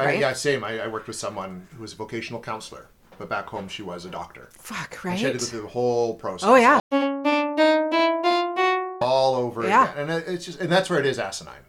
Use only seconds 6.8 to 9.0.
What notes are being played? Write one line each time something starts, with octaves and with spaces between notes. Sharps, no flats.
C#4
D4
D#4
E4
F4
F#4